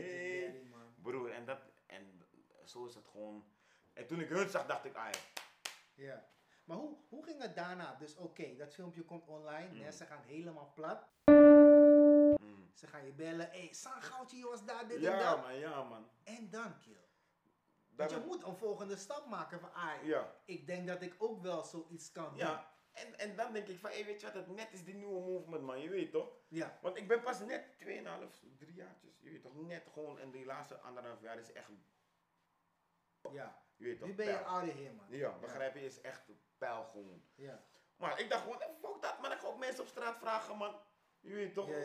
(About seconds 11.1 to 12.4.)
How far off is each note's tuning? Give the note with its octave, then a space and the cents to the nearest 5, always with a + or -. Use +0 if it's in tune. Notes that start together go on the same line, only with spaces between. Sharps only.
D4 +0 D5 +0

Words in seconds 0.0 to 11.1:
Legendary, man. Broer, en, dat, en zo is het gewoon. En toen ik hun zag, dacht ik, ah ja. Ja. Maar hoe, hoe ging het daarna? Dus oké, dat filmpje komt online. Mm. Mensen gaan helemaal plat.